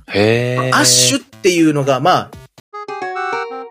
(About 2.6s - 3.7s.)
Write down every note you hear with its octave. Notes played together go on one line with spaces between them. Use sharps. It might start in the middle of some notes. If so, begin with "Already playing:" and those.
G#4
G4 G#4
F#4 C#5
G4 F#5 E6
A#4
C4